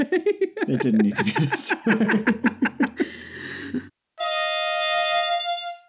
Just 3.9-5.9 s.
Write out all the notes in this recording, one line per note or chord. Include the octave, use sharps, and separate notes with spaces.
D#5 F5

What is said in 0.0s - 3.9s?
It didn't need to be this way.